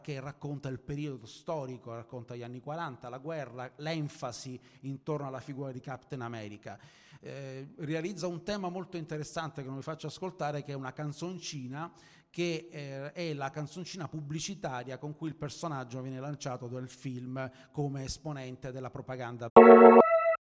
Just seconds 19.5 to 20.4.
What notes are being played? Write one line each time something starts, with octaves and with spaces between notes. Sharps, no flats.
A#3 F#4 A4 A#4 C#5 E5
E5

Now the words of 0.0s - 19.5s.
che racconta il periodo storico, racconta gli anni 40, la guerra, l'enfasi intorno alla figura di Captain America. Eh, realizza un tema molto interessante che non vi faccio ascoltare, che è una canzoncina che eh, è la canzoncina pubblicitaria con cui il personaggio viene lanciato nel film come esponente della propaganda